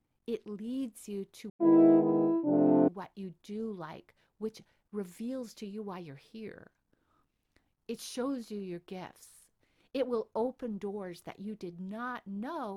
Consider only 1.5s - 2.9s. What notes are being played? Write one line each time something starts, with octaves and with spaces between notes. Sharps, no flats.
D#3 G#3 B3 E4
E4
C3 F3 A3 C4 D4